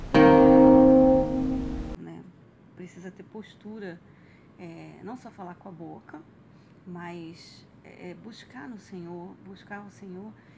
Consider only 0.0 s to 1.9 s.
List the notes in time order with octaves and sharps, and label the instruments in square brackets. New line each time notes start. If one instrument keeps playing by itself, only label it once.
[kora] D#3 A#3 [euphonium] C4